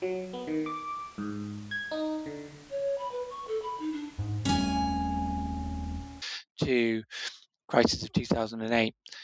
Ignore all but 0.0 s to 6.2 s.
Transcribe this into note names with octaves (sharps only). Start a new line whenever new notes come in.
F#3
B3
D#3
D6
G#2
G#6
D#4
D3
C#5
B5
B4
C#6
A4
B5
D#4
D4
G#2
D#1 G3 A3 C#4 G#5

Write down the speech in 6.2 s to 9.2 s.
to crisis of 2008.